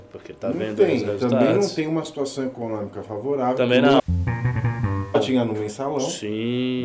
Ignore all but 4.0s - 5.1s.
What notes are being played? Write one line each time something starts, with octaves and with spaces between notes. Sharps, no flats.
F2
A#2
B2
A2
A#2
G2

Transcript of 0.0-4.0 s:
Porque tá não vendo tem, os resultados. também não tem uma situação econômica favorável. Também como não.